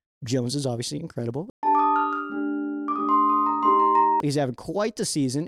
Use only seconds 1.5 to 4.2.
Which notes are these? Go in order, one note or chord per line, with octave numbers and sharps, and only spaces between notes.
D4 G4 A5
D6
D#6
F6
F6
A3 D4 G4
D6
A3 D4 G4 D#6
C6
D6
D#6
A#5
A3 D#4 G4 C6
A#5
A#5